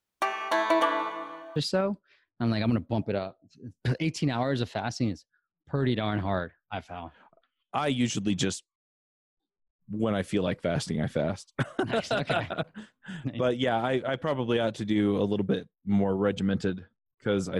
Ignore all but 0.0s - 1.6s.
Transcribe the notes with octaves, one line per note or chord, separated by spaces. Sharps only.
A3 G4
A3 E4
E4
E3 D4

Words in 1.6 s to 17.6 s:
or so. I'm like, I'm gonna bump it up. 18 hours of fasting is pretty darn hard. I found. I usually just when I feel like fasting, I fast. Nice, okay. but yeah, I, I probably ought to do a little bit more regimented because I